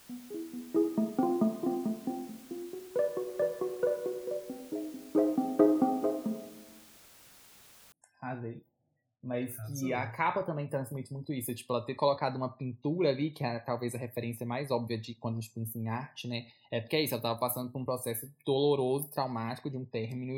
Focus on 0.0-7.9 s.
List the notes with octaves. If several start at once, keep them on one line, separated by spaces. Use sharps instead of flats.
B3
E4 G#4
B3
E4 G#4
A3
C4 F4
A3
C4 F4
A3
C4 F4
A3
C4 F4
F#4
B4 D5
F#4
B4 D5
F#4
B4 D5
F#4
B4 D5
C4
D#4 G#4 C5 E5
C4
D#4 G#4 C5 E5
C4
D#4 G#4 C5 E5
C4
D#4 G#4 C5 E5
A3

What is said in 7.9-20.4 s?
Arrasei. Mas que a capa também transmite muito isso. Tipo, ela ter colocado uma pintura ali, que é talvez a referência mais óbvia de quando a gente pensa em arte, né? É porque é isso, ela tava passando por um processo doloroso, traumático de um término